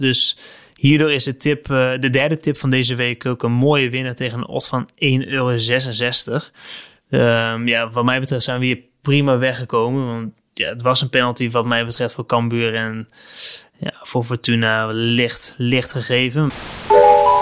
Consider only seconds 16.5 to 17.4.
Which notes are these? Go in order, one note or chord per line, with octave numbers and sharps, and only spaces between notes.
G#4 B4 D5 A5
G#5
A5
B5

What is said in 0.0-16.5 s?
Dus hierdoor is de, tip, uh, de derde tip van deze week ook een mooie winnaar tegen een odd van 1,66 euro. Um, ja, wat mij betreft zijn we hier prima weggekomen. Want ja, het was een penalty wat mij betreft voor Cambuur en ja, voor Fortuna licht, licht gegeven.